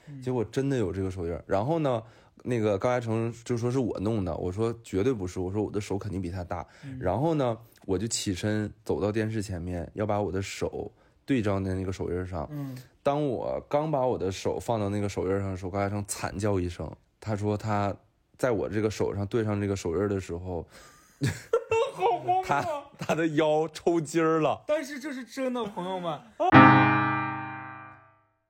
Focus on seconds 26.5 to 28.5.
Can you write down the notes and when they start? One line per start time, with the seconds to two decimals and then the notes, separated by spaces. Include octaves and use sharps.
26.52 G#2 C3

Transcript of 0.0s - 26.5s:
结果真的有这个手印。然后呢，那个高嘉诚就说是我弄的，我说绝对不是，我说我的手肯定比他大。然后呢，我就起身走到电视前面，要把我的手对照在那个手印上。嗯，当我刚把我的手放到那个手印上的时候，高嘉诚惨叫一声，他说他在我这个手上对上这个手印的时候。他他的腰抽筋儿了，但是这是真的，朋友们，